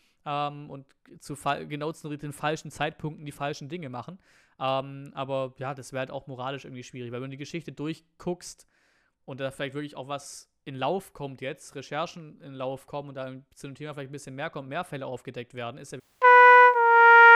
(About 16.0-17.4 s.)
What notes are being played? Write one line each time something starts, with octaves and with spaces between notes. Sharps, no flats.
B4
A#4